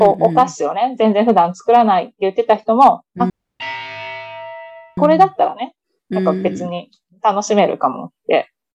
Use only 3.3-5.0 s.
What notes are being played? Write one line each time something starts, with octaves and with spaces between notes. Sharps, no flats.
E5 A#5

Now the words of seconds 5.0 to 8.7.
これだったらね、なん。か別うんに楽しめるかもって